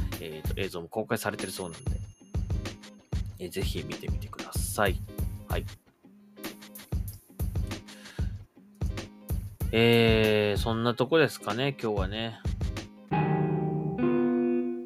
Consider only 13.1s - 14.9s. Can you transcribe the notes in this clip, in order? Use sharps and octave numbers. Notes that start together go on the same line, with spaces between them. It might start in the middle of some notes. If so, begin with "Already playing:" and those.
D2 D#3 F#3 G4 G#5
B3 F4